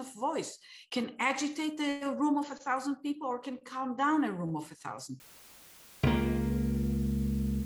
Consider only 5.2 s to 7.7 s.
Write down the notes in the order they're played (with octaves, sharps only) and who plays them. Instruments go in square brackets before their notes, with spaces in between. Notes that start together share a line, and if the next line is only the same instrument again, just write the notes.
[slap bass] C#2 A#3